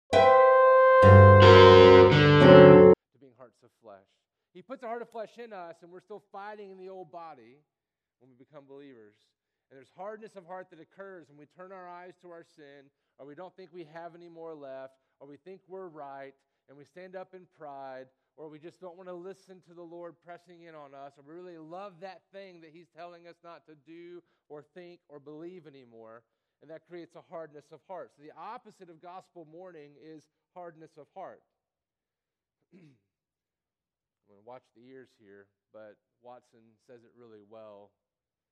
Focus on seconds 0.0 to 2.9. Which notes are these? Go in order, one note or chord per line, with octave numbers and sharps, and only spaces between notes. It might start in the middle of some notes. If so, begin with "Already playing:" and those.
B4 C5 E5 G5
D2 G2
F#4 A#4
D3
F#3 C4 C#4 A4